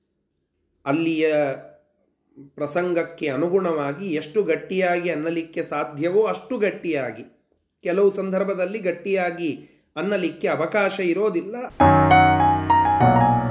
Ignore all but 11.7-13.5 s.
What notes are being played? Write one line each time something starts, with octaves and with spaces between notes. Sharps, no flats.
F#2 D#3 F#3 G#5
F#5
G#5
A#5
G#5
B1 A#2 F#3 F#5
A#5
G#5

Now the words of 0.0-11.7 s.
ಅಲ್ಲಿಯ ಪ್ರಸಂಗಕ್ಕೆ ಅನುಗುಣವಾಗಿ ಎಷ್ಟು ಗಟ್ಟಿಯಾಗಿ ಅನ್ನಲಿಕ್ಕೆ ಸಾಧ್ಯವೋ ಅಷ್ಟು ಗಟ್ಟಿಯಾಗಿ. ಕೆಲವು ಸಂದರ್ಭದಲ್ಲಿ ಗಟ್ಟಿಯಾಗಿ ಅನ್ನಲಿಕ್ಕೆ ಅವಕಾಶ ಇರೋದಿಲ್ಲ.